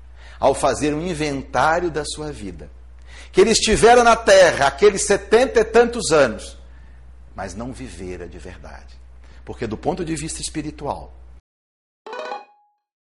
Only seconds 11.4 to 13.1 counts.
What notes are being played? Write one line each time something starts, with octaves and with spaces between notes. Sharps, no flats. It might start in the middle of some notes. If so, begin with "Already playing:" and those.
A4
B4
D#5
B4
G#5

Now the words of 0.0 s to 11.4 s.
Ao fazer um inventário da sua vida. Que ele estivera na terra aqueles setenta e tantos anos mas não vivera de verdade. Porque, do ponto de vista espiritual,